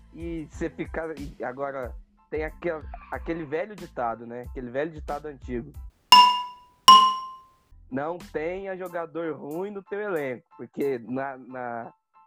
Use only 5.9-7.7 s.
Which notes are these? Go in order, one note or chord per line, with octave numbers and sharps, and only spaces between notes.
B5
C6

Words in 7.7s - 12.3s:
Não tenha jogador ruim no teu elenco, porque na, na,